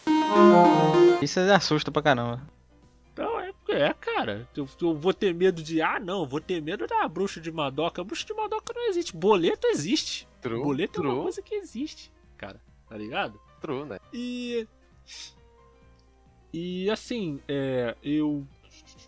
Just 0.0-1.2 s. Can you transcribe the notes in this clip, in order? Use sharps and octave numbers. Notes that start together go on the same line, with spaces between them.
D#4
G#3
F4
F3
D#4
D#3
F4